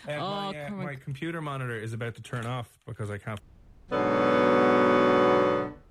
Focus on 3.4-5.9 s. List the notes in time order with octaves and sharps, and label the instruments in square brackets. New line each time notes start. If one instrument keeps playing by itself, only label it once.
[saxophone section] G#2 B2 D3 F#3 B3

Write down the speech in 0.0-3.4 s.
Uh, Oh, my, uh, my computer monitor is about to turn off because I can't